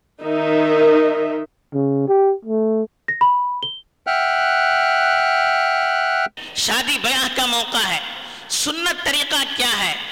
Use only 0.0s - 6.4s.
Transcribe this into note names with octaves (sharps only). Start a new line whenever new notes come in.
D#3 D#4 A#4 E5
C#3
G4
A3
A#6
B5
G7
E5 F#5 G5 F6 F#6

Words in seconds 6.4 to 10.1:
شادی بیاہ کا موقع ہے، سنت طریقہ کیا ہے،